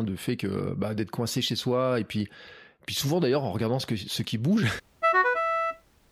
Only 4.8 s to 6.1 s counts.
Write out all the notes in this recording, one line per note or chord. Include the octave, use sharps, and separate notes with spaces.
E5
F#4
B4
E5